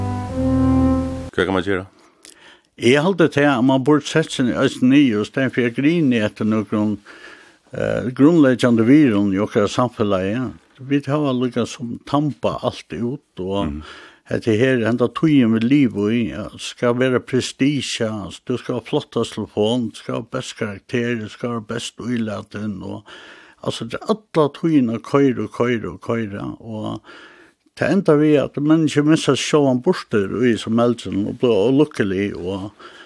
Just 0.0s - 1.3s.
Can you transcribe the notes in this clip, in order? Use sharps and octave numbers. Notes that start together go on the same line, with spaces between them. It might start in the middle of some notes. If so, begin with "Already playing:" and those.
Already playing: G2 B3
E2 B2 C4